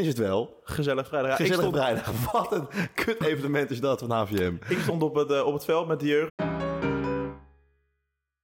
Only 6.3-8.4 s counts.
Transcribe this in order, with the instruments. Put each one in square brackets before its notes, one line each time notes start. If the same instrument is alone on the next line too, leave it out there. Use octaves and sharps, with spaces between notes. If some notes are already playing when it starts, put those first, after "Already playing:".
[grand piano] C#2 C#3 E3 G3 D#5
C#5
C#2 C#3 G3 A#4
B4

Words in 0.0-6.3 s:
is het wel Gezellig vrijdag. Ja, ik, gezellig stond, vrijdag. Wat een kut evenement is dat van HVM. ik stond op het, op het veld met de jeugd,